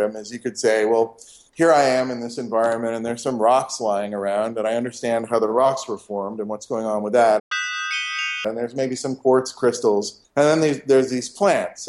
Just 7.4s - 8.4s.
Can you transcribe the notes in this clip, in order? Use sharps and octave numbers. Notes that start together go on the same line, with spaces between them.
D#6 F#6 G6 B6 E7
C#7 D#7 G7
F7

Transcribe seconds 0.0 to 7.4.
them is you could say, well, here I am in this environment, and there's some rocks lying around, and I understand how the rocks were formed and what's going on with that.